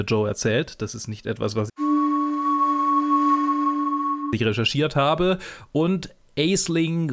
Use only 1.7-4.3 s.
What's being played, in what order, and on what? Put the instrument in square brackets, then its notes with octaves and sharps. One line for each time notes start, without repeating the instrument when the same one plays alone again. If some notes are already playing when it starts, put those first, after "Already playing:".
[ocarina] D4 [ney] C#6